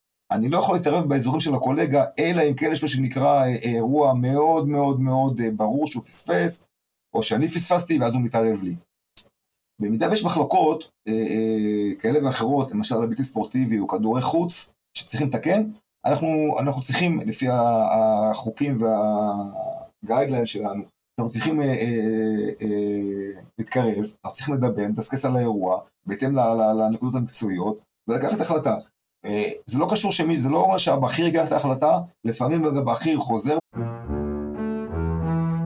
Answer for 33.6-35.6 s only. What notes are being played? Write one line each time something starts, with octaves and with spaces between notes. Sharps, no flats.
A#2
D2
A3
E2
E3